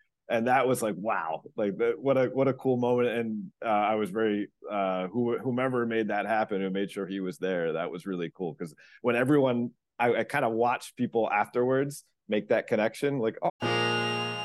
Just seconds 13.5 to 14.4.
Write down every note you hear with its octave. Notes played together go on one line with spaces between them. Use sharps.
A#2 F3 G#3 A#3 G#4 F7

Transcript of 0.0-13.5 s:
And that was like wow like what a what a cool moment. And uh, i was very uh who, whomever made that happen who made sure he was there that was really cool. Because when everyone i, I kind of watched people afterwards make that connection like oh